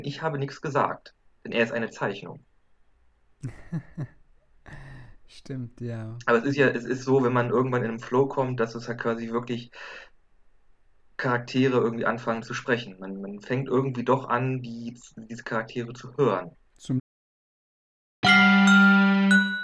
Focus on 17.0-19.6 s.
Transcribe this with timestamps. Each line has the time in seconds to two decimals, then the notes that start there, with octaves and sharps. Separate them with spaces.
18.25 G3 F#5 F6 C7
18.67 F6
19.31 F#6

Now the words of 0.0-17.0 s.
ich habe nichts gesagt. Denn er ist eine Zeichnung. Stimmt, ja. Aber es ist ja, es ist so, wenn man irgendwann in einen Flow kommt, dass es halt quasi wirklich Charaktere irgendwie anfangen zu sprechen. Man, man fängt irgendwie doch an, die, diese Charaktere zu hören, Zum